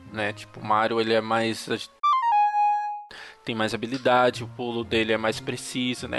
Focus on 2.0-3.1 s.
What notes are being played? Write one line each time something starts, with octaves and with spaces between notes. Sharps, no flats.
D6
C6
A#5
G#5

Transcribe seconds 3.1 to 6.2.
tem mais habilidade, o pulo dele é mais preciso, né?